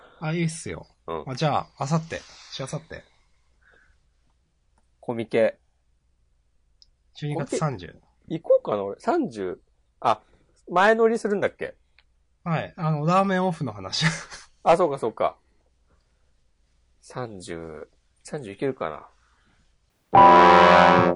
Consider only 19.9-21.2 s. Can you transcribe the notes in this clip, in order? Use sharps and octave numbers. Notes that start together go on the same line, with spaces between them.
F2 F#3 G5 B5